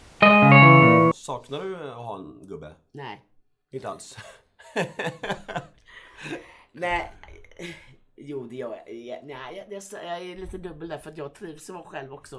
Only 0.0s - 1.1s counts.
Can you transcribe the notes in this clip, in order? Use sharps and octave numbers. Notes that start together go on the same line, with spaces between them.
G#3 D#5
C#3
C#5
E3
A#2